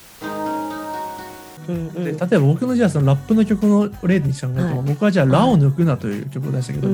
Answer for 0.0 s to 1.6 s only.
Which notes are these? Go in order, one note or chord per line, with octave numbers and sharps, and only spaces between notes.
G#2 D#3 G#3 D#4
C#4
D#4
F#4
F#4